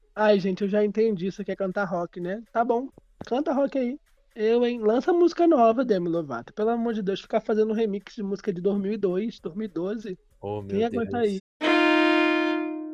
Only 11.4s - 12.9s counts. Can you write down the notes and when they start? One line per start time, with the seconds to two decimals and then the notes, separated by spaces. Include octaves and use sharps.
11.61 D#4 F4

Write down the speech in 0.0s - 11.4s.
Ai, gente, eu já entendi, você quer cantar rock, né? Tá bom, canta rock aí. Eu, hein? Lança música nova, Demi Lovato. Pelo amor de Deus, ficar fazendo remix de música de 2002, 2012. Oh, meu Quem aguenta Deus.